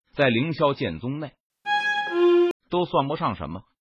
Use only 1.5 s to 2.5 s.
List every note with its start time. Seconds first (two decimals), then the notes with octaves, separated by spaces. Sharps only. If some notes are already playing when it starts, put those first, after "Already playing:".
1.67 G#5
2.10 F4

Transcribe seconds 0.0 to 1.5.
在凌霄剑宗内